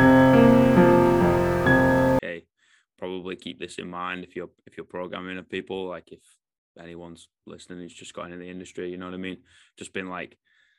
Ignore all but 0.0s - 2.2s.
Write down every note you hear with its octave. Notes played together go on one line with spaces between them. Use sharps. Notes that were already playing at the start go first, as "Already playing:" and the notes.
Already playing: F2 C3 F3 G#6
A#3
F3
F2
C3 G#6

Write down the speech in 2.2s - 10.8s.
hey, probably keep this in mind if you're if you're programming of people, like if anyone's listening who's just got into the industry, you know what I mean? Just been like,